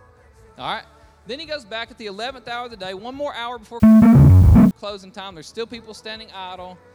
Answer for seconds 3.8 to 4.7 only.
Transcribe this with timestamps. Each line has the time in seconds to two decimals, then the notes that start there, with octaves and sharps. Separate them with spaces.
3.83 A3
4.02 A3 A#3
4.15 D#2 C#3
4.29 F#2
4.42 G#1 D#2
4.55 F#3 G#3 A3 B3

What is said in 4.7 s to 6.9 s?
closing time. There's still people standing idle.